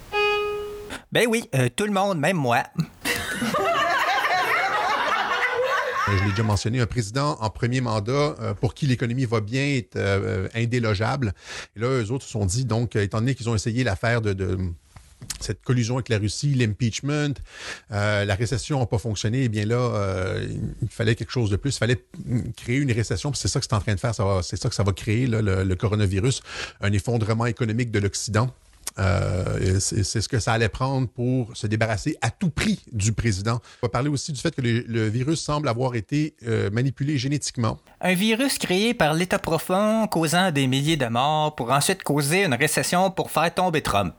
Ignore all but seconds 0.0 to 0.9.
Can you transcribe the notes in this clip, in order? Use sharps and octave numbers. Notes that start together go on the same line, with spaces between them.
G#4